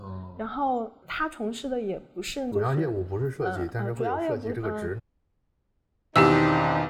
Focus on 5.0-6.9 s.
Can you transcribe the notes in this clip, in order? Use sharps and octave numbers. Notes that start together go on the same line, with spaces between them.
B1 E2 D#3 C4 D4 D#4 G4 E6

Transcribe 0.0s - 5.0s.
嗯，然后他从事的也不是主要业务，不是设计，但是会有设计这个职能。